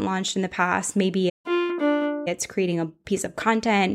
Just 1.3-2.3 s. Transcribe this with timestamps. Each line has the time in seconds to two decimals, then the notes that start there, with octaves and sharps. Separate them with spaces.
1.47 F4
1.80 D4